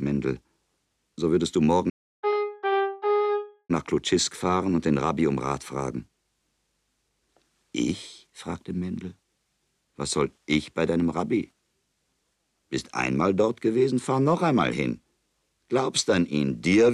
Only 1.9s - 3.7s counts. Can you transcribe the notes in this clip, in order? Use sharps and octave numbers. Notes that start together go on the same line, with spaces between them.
G#4
G4
G#4